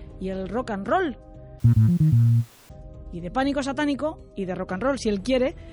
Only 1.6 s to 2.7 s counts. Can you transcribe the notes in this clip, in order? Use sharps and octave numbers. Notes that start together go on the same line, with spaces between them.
A#2
A2
F3
D#3
A#2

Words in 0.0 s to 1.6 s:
y el rock and roll.